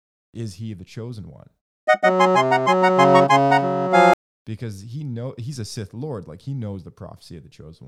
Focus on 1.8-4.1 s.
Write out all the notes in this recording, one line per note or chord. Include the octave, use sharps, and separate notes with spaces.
D#5 F#5
F#3 D#5 F#5
G#5 C6
C3 G#5 C6
F#5 A#5
F#3 G#5 C6
F#5 A#5
C#3 G#5 C6
A#5 C#6
C#3 G#5 C6
F#5 A#5
F#3
F3 F5 G#5